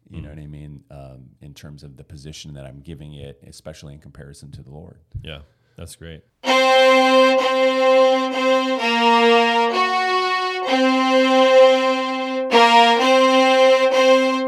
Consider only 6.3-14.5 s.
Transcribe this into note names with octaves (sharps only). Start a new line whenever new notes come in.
C4 C5
C4 C5
C4 C5
A#3 A#4
F#4
C4 C5
A#3 A#4
C4 C5
C4 C5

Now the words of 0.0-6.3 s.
You know what I mean? Um, in terms of the position that I'm giving it, especially in comparison to the Lord. Yeah. That's great.